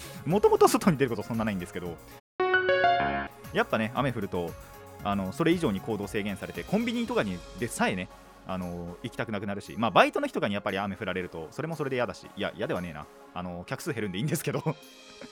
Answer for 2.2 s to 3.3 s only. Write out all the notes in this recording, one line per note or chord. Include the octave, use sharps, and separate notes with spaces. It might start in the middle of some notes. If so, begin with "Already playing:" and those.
F#4
F#6
C#5
F5
C#2